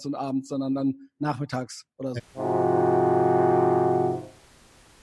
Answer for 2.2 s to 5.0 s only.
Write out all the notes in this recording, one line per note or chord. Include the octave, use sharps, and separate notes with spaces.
G#2 C3 F3 F#4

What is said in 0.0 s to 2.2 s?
und abends, sondern dann nachmittags oder so.